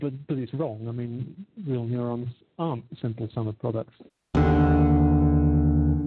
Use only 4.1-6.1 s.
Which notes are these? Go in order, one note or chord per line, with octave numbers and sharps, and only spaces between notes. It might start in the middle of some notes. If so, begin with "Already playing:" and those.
D#2 D3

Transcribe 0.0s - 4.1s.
But but it's wrong. I mean, real neurons aren't simple sum of products